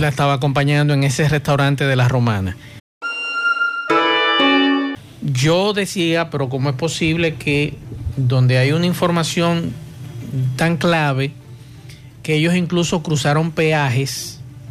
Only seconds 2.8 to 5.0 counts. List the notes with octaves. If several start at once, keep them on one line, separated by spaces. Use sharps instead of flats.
F6
E4 A4 B4 D5 G#5
C#4 F#4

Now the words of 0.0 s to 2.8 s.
La estaba acompañando en ese restaurante de la Romana.